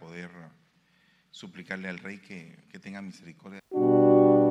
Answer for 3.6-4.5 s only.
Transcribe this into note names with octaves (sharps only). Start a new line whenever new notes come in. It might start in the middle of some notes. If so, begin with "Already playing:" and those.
B2 G3 D4 F#4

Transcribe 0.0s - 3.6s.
poder suplicarle al Rey que, que tenga misericordia